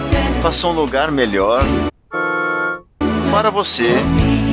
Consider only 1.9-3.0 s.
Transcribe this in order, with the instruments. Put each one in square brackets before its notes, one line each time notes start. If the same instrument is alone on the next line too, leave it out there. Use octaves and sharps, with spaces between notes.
[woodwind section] B2 D#3 F3 A4 C#6 F6